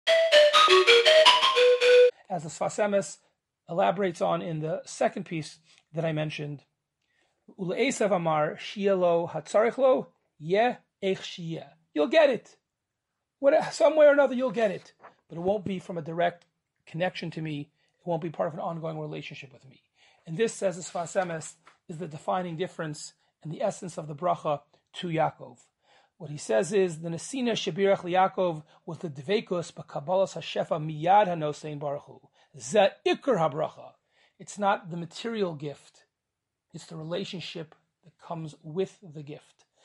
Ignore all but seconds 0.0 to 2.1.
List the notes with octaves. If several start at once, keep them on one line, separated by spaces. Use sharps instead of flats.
E5
D5
D#6
F#4
A#4
D#5
B5
C6
B4
B4